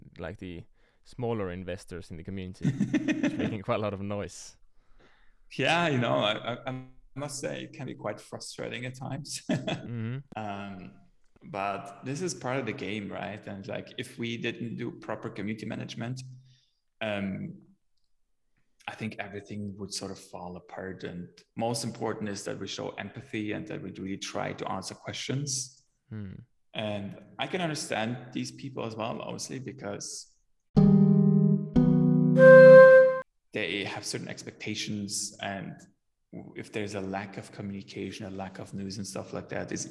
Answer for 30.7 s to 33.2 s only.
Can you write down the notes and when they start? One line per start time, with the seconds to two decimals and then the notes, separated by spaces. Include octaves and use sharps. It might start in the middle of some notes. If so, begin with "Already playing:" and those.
30.77 D#3 G3 G#3
31.76 D#3 F#3 B3
32.36 C5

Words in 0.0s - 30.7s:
like the smaller investors in the community, making quite a lot of noise? yeah, you know, I, I, must say it can be quite frustrating at times. mm-hmm. um, but this is part of the game, right? And like, if we didn't do proper community management, um, I think everything would sort of fall apart. And most important is that we show empathy and that we really try to answer questions. Hmm. And I can understand these people as well, obviously, because